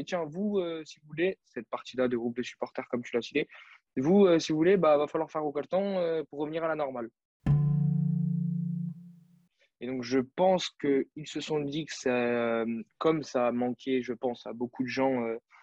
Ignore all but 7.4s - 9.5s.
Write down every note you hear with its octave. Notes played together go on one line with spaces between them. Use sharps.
D3 F3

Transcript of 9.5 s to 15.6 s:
Et donc, je pense qu'ils se sont dit que ça, comme ça a manqué, je pense, à beaucoup de gens,